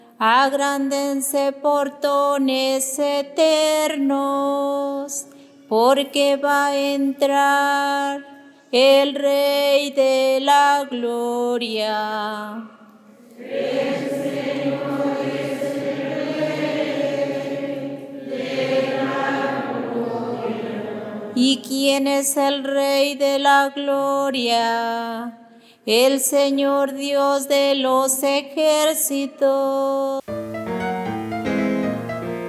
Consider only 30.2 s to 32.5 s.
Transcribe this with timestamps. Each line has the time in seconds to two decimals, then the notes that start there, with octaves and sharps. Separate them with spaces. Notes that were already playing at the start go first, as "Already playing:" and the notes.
30.28 A2 D5
30.54 E5
30.66 F#3 A#3
30.80 F#5
31.05 A2 G5
31.32 F5
31.45 E3 G#3 C4
31.58 E5
31.83 A#2 D#5
32.09 E5
32.22 F3 A#3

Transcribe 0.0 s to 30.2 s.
agrándense portones eternos, porque va a entrar el Rey de la Gloria. ¿Y quién es el Rey de la Gloria? El Señor Dios de los ejércitos.